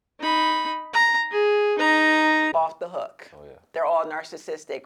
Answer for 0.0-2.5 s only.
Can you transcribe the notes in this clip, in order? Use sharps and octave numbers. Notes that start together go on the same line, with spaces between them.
D#4 B5
A#5
G#4
D#4 A#5